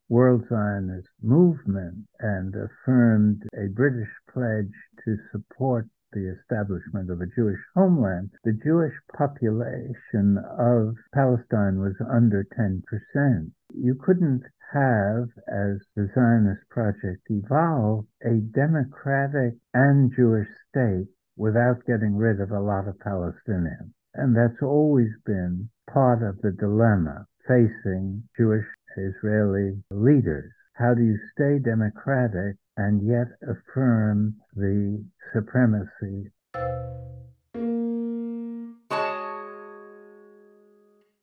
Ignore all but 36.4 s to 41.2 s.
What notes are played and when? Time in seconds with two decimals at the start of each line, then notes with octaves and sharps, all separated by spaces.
36.54 D#2 B2 C5 F5 E6 A6
37.54 A#3
38.90 G#3 F#4 C#5 A5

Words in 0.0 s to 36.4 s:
World Zionist movement and affirmed a British pledge to support the establishment of a Jewish homeland, the Jewish population of Palestine was under 10%. You couldn't have, as the Zionist project evolved, a democratic and Jewish state without getting rid of a lot of Palestinians. And that's always been part of the dilemma facing Jewish Israeli leaders. How do you stay democratic and yet affirm the supremacy